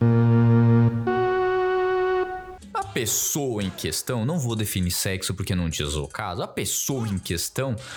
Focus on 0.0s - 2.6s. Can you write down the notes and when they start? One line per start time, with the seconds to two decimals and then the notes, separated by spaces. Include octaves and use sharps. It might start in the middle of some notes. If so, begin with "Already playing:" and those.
0.01 A#2
1.07 F#4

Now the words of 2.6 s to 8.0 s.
A pessoa em questão, não vou definir sexo porque não diz o caso, a pessoa em questão